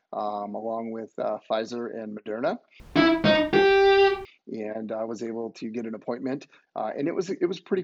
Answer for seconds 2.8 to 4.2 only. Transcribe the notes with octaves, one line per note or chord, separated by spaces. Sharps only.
E4
D#4
G4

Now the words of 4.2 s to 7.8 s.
and I was able to get an appointment, uh, and it was it was pretty